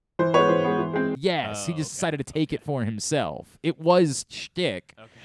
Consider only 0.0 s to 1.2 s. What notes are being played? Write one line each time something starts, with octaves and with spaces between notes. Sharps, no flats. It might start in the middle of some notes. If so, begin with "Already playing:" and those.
E3 C5
G#3 B3 B4 C#5
E3 C5
G#3 B3
E3
G#3 C4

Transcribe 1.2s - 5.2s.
yes, he Oh, just okay. decided to take it for himself. It was shtick Okay.